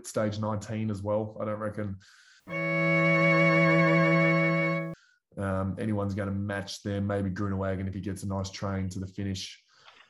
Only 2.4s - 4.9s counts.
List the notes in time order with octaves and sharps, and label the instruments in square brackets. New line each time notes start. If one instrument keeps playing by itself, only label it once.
[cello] E3 C#5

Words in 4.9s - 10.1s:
um, anyone's going to match them. Maybe Groenewegen if he gets a nice train to the finish.